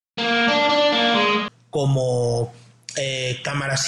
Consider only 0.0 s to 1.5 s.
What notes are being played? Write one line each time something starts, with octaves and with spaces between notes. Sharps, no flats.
A#3
D4
D4
A#3
G#3